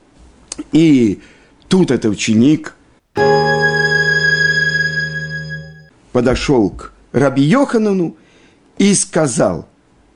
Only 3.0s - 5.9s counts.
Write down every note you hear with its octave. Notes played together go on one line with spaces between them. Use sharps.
D#2 G#4 G#6